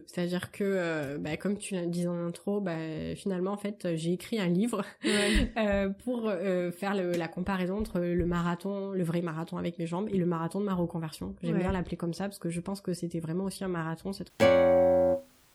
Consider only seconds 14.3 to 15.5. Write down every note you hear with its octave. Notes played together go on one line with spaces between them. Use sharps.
F2 C#5 D5 F#5